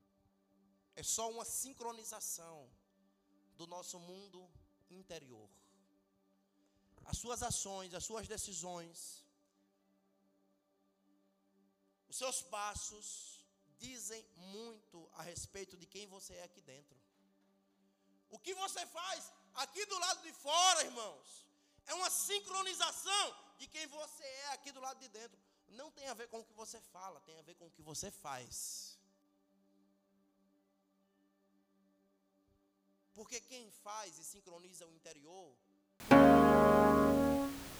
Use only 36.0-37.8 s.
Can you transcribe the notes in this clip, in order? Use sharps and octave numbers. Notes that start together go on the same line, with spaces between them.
D#2 G#3 C#4